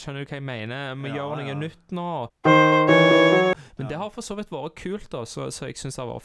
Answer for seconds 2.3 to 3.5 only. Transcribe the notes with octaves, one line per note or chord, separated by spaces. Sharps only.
D#3 C5
E3 C#5
E3
F#3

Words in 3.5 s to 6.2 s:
Men Ja. det har for så vidt vært kult, da, så, så jeg syns det har vært